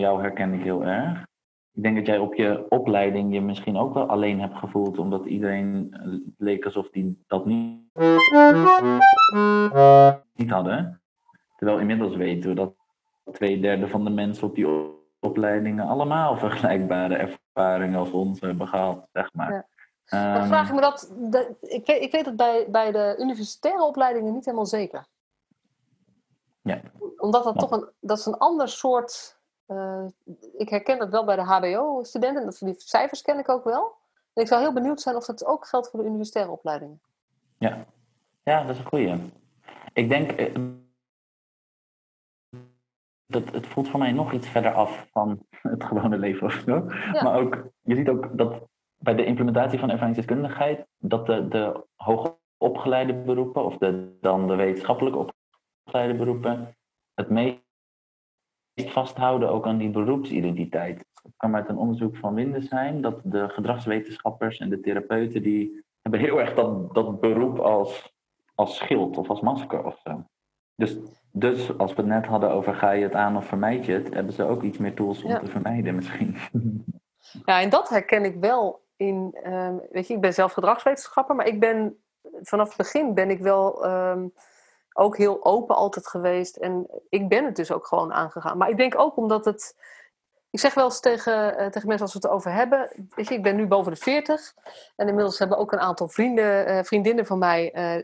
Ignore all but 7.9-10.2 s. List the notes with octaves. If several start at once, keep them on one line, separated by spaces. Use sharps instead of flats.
E3
C6
D4
E3
F#4
B2
G5
E6
G#3
C#3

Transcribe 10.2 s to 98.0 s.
niet hadden. Terwijl inmiddels weten we dat twee derde van de mensen op die opleidingen allemaal vergelijkbare ervaringen als ons hebben gehad, zeg maar. Ja. Dan ehm, vraag ik me dat, de, ik, weet, ik weet het bij, bij de universitaire opleidingen niet helemaal zeker. Ja. Omdat dat toch een, dat is een ander soort, uh, ik herken dat wel bij de HBO-studenten, dat die cijfers ken ik ook wel. En ik zou heel benieuwd zijn of dat ook geldt voor de universitaire opleidingen. Ja, ja dat is een goeie. Ik denk, eh, dat, het voelt voor mij nog iets verder af van het gewone leven of zo. Maar ook, je ziet ook dat bij de implementatie van ervaringsdeskundigheid, dat de, de hoogopgeleide beroepen, of de, dan de wetenschappelijk opgeleide beroepen, het meest vasthouden ook aan die beroepsidentiteit. Het kwam uit een onderzoek van Windesheim dat de gedragswetenschappers en de therapeuten, die hebben heel erg dat, dat beroep als, als schild of als masker of zo. Dus, dus als we het net hadden over ga je het aan of vermijd je het, hebben ze ook iets meer tools om te vermijden misschien. Ja, en dat herken ik wel in, ehm, weet je, ik ben zelf gedragswetenschapper, maar ik ben vanaf het begin ben ik wel ehm, ook heel open altijd geweest. En ik ben het dus ook gewoon aangegaan. Maar ik denk ook omdat het. Ik zeg wel eens tegen, uh, tegen mensen als we het over hebben. Weet je, ik ben nu boven de 40. En inmiddels hebben ook een aantal vrienden, uh, vriendinnen van mij. Uh,